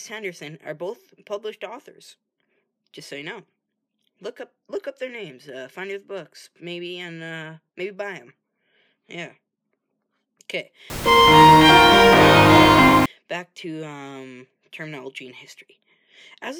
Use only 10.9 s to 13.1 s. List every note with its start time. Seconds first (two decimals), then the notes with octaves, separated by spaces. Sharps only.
11.06 A#3 C6
11.27 D#2
11.33 A#5
11.49 D#3
11.63 G5
11.69 F4
11.90 G3 A#4
12.13 G#1
12.19 D#4
12.34 G#2
12.48 F4
12.56 G#1
12.77 C4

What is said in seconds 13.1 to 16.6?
back to, um, terminology and history. As